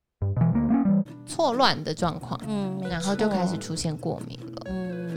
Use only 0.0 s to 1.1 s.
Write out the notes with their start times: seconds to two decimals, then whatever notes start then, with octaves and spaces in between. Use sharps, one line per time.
0.22 G2
0.37 B2 E3
0.53 D2 A#3
0.70 A#3 B3 C#4
0.85 E3 G3